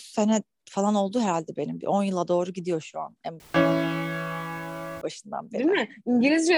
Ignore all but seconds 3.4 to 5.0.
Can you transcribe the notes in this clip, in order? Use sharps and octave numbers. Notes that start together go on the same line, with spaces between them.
E3 C#4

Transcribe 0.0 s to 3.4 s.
sene falan oldu herhalde benim. Bir 10 yıla doğru gidiyor şu an en